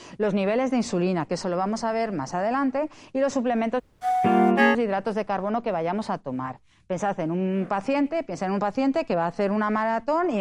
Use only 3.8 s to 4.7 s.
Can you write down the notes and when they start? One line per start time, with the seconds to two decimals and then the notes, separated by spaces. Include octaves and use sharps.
4.03 F#5
4.24 G3 A#3 F4
4.57 A#3 C#4 G#4 A5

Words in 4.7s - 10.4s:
de hidratos de carbono que vayamos a tomar. Pensad en un paciente, piensa en un paciente que va a hacer una maratón y